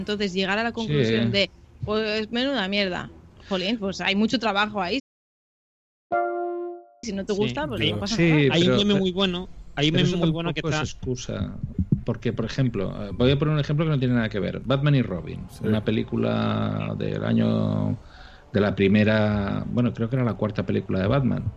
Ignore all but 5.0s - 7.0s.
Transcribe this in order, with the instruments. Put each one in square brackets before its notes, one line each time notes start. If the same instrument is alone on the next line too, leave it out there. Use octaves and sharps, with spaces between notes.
[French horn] F4 [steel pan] D5 F5